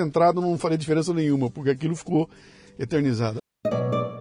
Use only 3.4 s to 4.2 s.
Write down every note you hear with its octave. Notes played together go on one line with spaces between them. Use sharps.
D#5
B2 F#3 D5
D5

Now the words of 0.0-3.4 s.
entrado não faria diferença nenhuma, porque aquilo ficou eternizado.